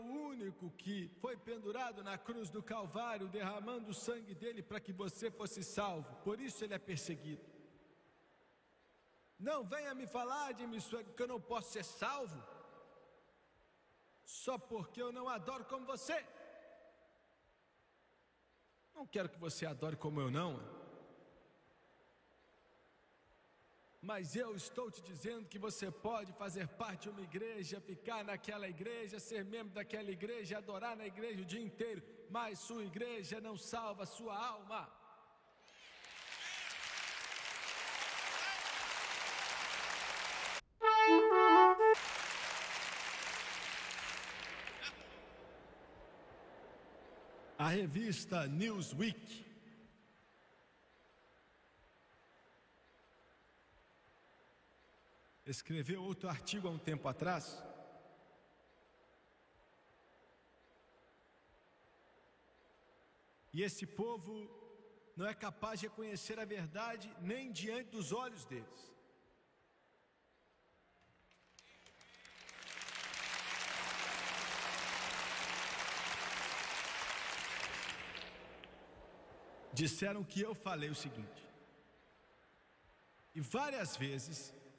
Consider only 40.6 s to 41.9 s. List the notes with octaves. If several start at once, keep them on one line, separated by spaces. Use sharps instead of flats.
A4
E4
A4
F#4 A4
E4
F#4
A4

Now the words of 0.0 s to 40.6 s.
único que foi pendurado na cruz do Calvário, derramando o sangue dele para que você fosse salvo. Por isso ele é perseguido. Não venha me falar de mim que eu não posso ser salvo, só porque eu não adoro como você. Não quero que você adore como eu, não. Mas eu estou te dizendo que você pode fazer parte de uma igreja, ficar naquela igreja, ser membro daquela igreja, adorar na igreja o dia inteiro, mas sua igreja não salva sua alma.